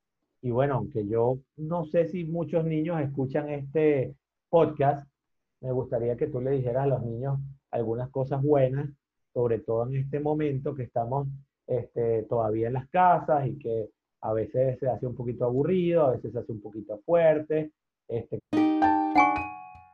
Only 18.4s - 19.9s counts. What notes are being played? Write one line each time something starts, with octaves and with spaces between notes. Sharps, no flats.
D#4 G4
G5 A5
D4 F#5 G#5 C#6
D#7